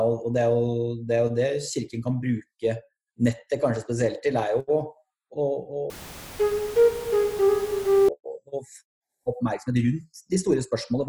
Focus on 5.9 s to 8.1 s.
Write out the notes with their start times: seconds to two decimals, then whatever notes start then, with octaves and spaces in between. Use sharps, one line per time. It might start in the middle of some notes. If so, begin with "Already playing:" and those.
6.39 G#4
6.76 A#4
7.12 G#4
7.38 G4
7.49 G#4
7.85 G4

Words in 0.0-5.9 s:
Og det er, jo, det er, jo, det Kirken kan bruke nettet kanskje spesielt til, er jo å, å,